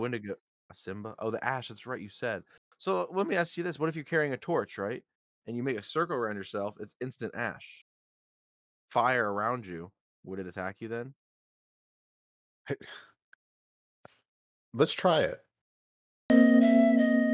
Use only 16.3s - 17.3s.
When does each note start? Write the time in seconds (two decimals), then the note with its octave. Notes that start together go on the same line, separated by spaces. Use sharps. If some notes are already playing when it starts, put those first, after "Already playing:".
Already playing: A#3 C4 D#5
16.61 E5
16.98 D#5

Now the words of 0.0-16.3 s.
Wendigo, a Simba. Oh, the ash. That's right. You said. So let me ask you this: What if you're carrying a torch, right? And you make a circle around yourself? It's instant ash. Fire around you. Would it attack you then? Let's try it